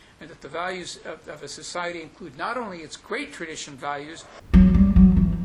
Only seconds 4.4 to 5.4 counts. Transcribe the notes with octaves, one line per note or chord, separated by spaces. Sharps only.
F#3
G3
F#3
E3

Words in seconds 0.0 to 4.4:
and that the values of, of a society include not only its great tradition values,